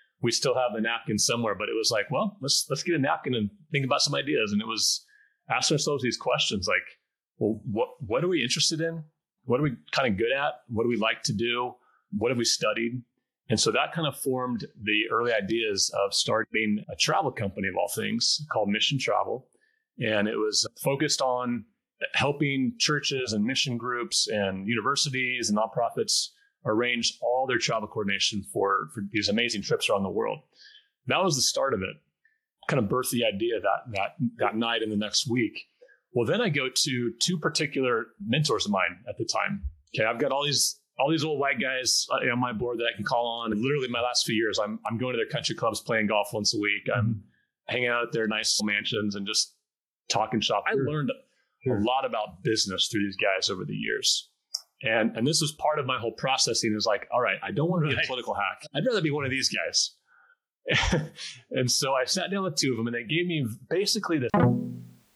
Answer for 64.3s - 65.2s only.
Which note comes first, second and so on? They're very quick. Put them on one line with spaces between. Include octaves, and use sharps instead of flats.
G#3 F3 B3 B2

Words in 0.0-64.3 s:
we still have the napkin somewhere, but it was like, well, let's let's get a napkin and think about some ideas. And it was asking ourselves these questions like, well, what what are we interested in? What are we kind of good at? What do we like to do? What have we studied? And so that kind of formed the early ideas of starting a travel company of all things called Mission Travel. And it was focused on helping churches and mission groups and universities and nonprofits arrange all their travel coordination for, for these amazing trips around the world. That was the start of it. Kind of birthed the idea that that that night and the next week. Well, then I go to two particular mentors of mine at the time. Okay, I've got all these all these old white guys uh, on my board that I can call on. And literally, my last few years, I'm I'm going to their country clubs, playing golf once a week. I'm hanging out at their nice mansions and just talking shop. I learned a lot about business through these guys over the years. And, and this was part of my whole processing is like, all right, I don't want to be right. a political hack. I'd rather be one of these guys. and so I sat down with two of them and they gave me basically the